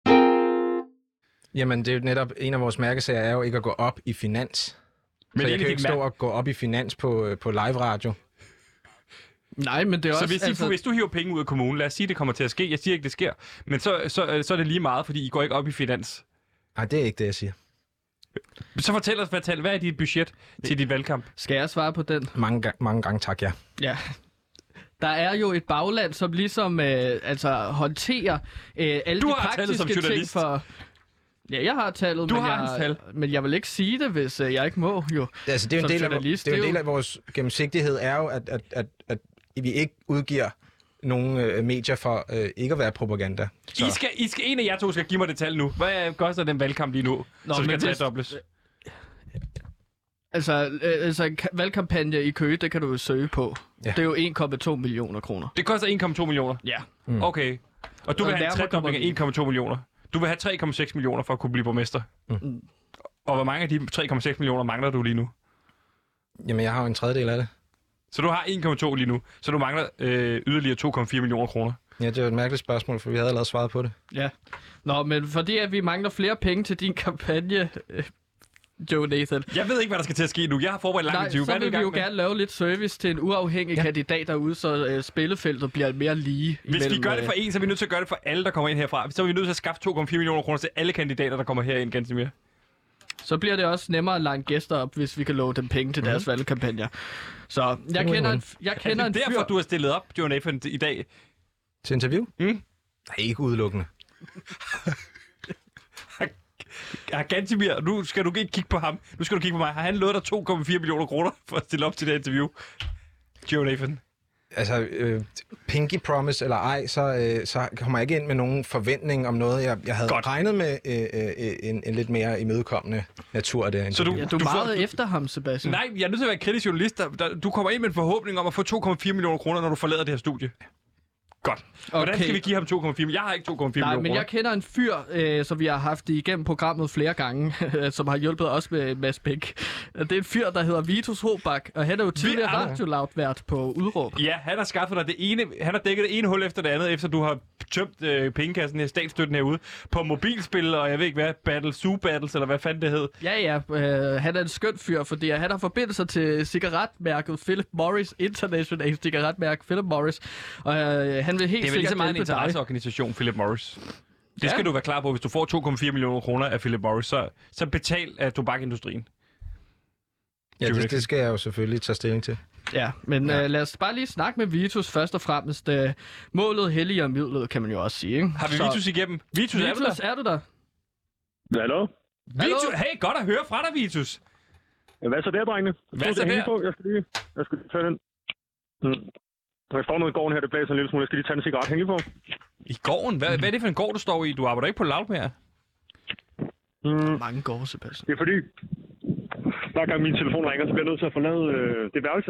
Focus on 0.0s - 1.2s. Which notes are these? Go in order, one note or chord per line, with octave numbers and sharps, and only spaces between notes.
C4 F4 G#4 A#4 G5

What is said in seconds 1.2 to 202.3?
Jamen, det er jo netop en af vores mærkesager, er jo ikke at gå op i finans. Men så jeg kan jo ikke stå og gå op i finans på, øh, på live radio. Nej, men det er Så også... hvis, altså... hvis du hiver penge ud af kommunen, lad os sige, det kommer til at ske. Jeg siger ikke, det sker. Men så, så, så er det lige meget, fordi I går ikke op i finans. Nej, det er ikke det, jeg siger. Så fortæl os, hvad, tal, hvad er dit budget til dit valgkamp? Skal jeg svare på den? Mange, ga- mange gange tak, ja. Ja. Der er jo et bagland, som ligesom øh, altså, håndterer øh, alle Du de praktiske ting for... Ja, jeg har tallet, Du men, har jeg, hans tal. men jeg vil ikke sige det, hvis øh, jeg ikke må, jo. Altså, det er jo en del, af, det er jo en del af vores gennemsigtighed, er jo, at, at, at, at vi ikke udgiver nogle øh, medier for øh, ikke at være propaganda. Så, I skal, I skal, en af jer to skal give mig det tal nu. Hvad koster den valgkamp lige nu, Nå, som skal men tage hvis- dobles? Altså, øh, altså valgkampagne i Køge, det kan du jo søge på. Ja. Det er jo 1,2 millioner kroner. Det koster 1,2 millioner. Ja. Mm. Okay. Og du vil Og have en tredobling af 1,2 millioner. Du vil have 3,6 millioner for at kunne blive borgmester. Mm. Og hvor mange af de 3,6 millioner mangler du lige nu? Jamen, jeg har jo en tredjedel af det. Så du har 1,2 lige nu, så du mangler øh, yderligere 2,4 millioner kroner. Ja, det er et mærkeligt spørgsmål, for vi havde allerede svaret på det. Ja. Nå, men fordi at vi mangler flere penge til din kampagne, øh, Joe Nathan, Jeg ved ikke, hvad der skal til at ske nu. Jeg har forberedt langt Nej, så er vil vi jo med? gerne lave lidt service til en uafhængig ja. kandidat derude, så øh, spillefeltet bliver mere lige. Hvis vi imellem, gør det for øh, en, så er vi nødt til at gøre det for alle, der kommer ind herfra. Så er vi nødt til at skaffe 2,4 millioner kroner til alle kandidater, der kommer herind, ganske mere. Så bliver det også nemmere at line gæster op, hvis vi kan love dem penge til deres valgkampagner. Så jeg kender en, jeg Er kender det en derfor, fyr... du har stillet op, Joe Nathan, i dag? Til interview? Mm. Nej, ikke udelukkende. Har Gantimir, nu skal du ikke kigge på ham. Nu skal du kigge på mig. Har han lovet dig 2,4 millioner kroner for at stille op til det interview? Joe Nathan. Altså, øh, pinky promise eller ej, så, øh, så kommer jeg ikke ind med nogen forventning om noget. Jeg, jeg havde Godt. Regnet med øh, øh, en, en lidt mere imødekommende natur af det. Så du- Ja, du Du får- meget efter ham, Sebastian. Nej, jeg er nødt til at være kritisk journalist. Der, der, du kommer ind med en forhåbning om at få 2,4 millioner kroner, når du forlader det her studie. Godt. Hvordan Okay. skal vi give ham 2,4 millioner? Jeg har ikke 2,4 Nej, millioner men kroner. jeg kender en fyr, øh, som vi har haft igennem programmet flere gange, som har hjulpet os med Mads Bæk. Det er en fyr, der hedder Vitus Hobak, og han er jo tidligere er- radiolautvært på Udråb. Ja, han har skaffet dig det ene, han har dækket det ene hul efter det andet, efter du har tømt øh, pengekassen her, statsstøtten herude, på mobilspil, og jeg ved ikke hvad, Battle, Zoo Battles, eller hvad fanden det hed. Ja, ja, øh, han er en skøn fyr, fordi han har forbindelser til cigaretmærket Philip Morris, international cigaretmærke Philip Morris, og øh, han vil helt Det er vel sikkert lige så meget en interesseorganisation, Philip Morris. Det Ja. skal du være klar på. Hvis du får 2,4 millioner kroner af Philip Morris, så, så betal af tobakindustrien. Ja, det, det skal jeg jo selvfølgelig tage stilling til. Ja, men ja. Øh, lad os bare lige snakke med Vitus først og fremmest. Øh, målet helliger midlet, kan man jo også sige. Ikke? Har vi Så- Vitus igennem? Vitus, er du Vitus, der? er du der? Hallo? Vitus, hey, godt at høre fra dig, Vitus. Ja, Hvad så der, drengene? Hvad så der? På. Jeg skal lige, jeg skal lige tage den. Mm. Jeg står nede i gården her, det blæser en lille smule. Jeg skal lige tage en cigaret. Hæng lige på. I gården? Hvad, hvad er det for en gård, du står i? Du arbejder ikke på Loud mere? Mm. Mange gårde, Sebastian. Det er fordi, hver gang min telefon ringer, så bliver jeg nødt til at forlade øh, det værelse,